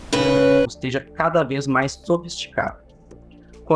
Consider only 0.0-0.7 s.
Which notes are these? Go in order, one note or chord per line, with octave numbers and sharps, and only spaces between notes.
C#3 B4